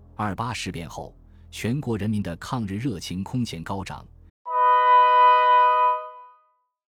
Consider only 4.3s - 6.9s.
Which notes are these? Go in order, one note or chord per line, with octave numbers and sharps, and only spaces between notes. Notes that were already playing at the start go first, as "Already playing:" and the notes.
B4 D#5 B5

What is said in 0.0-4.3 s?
二八事变后，全国人民的抗日热情空前高涨，